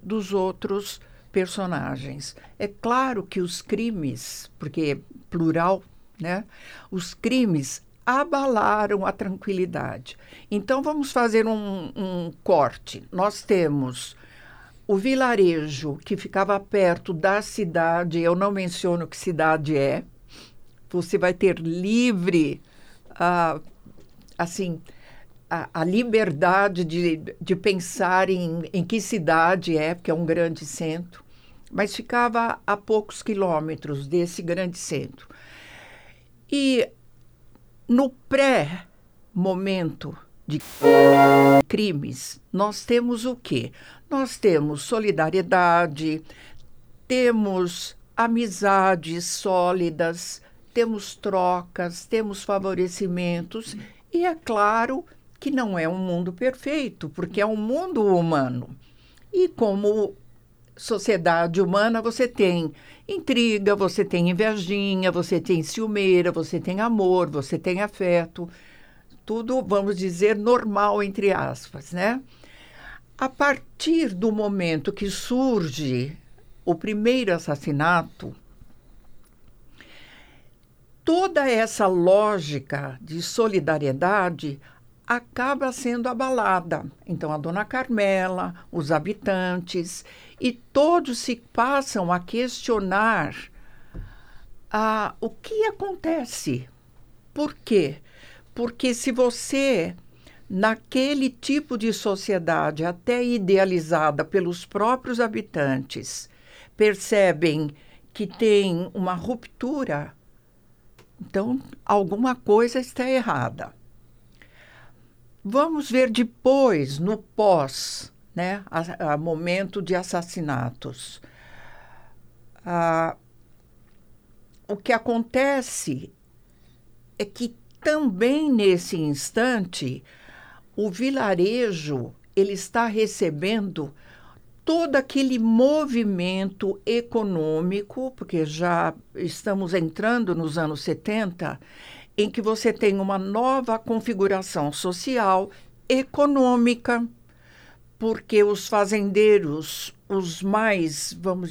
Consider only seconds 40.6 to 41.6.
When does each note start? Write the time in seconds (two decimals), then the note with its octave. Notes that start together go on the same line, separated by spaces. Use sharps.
40.84 C#3 A#4
41.16 F5